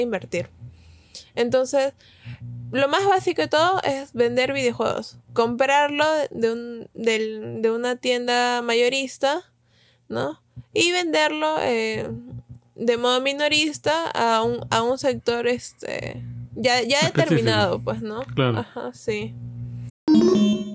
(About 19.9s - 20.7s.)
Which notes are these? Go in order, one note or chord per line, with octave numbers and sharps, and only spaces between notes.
D#4
A3
F4
F#4
G#3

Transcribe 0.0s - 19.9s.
invertir. Entonces, lo más básico de todo es vender videojuegos. Comprarlo de, un, de una tienda mayorista, ¿no? Y venderlo eh, de modo minorista a un, a un sector este ya, ya determinado, pues, ¿no? Claro. Ajá, sí.